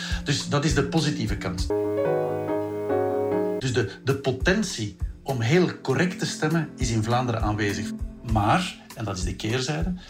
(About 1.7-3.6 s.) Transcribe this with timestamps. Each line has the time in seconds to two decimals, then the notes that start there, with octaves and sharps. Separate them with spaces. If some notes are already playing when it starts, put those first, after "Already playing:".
Already playing: G#2 D#4 G#4
1.84 G#2
1.97 C#5
2.05 D#3 F#4 B4
2.27 G#2
2.48 G#2 D#4 G#4
2.68 G#3
2.89 G#2 C#4 F#4
3.10 G#2
3.31 F#3 D#4 G#4